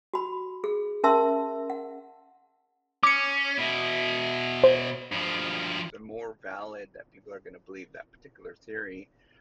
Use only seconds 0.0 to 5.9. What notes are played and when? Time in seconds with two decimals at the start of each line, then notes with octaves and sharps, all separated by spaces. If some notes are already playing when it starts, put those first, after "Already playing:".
0.14 F#4 B5
0.64 G#4
1.04 C#4 A#4 E5 A5 C6 E6
1.70 F#5
3.03 C#4 D6 C#7
3.58 B2 E4
4.64 C5
5.12 G2 F3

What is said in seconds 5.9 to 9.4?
the more valid that people are going to believe that particular theory.